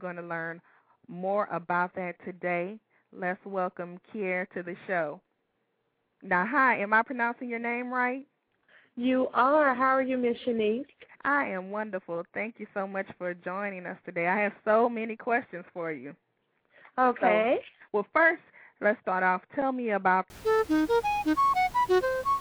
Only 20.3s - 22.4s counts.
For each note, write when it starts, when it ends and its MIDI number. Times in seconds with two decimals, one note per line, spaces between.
20.45 20.62 69
20.69 20.84 63
20.88 20.99 70
21.03 21.21 80
21.25 21.33 63
21.37 21.53 85
21.55 21.66 78
21.74 21.83 83
21.89 22.01 66
22.02 22.23 72
22.25 22.34 85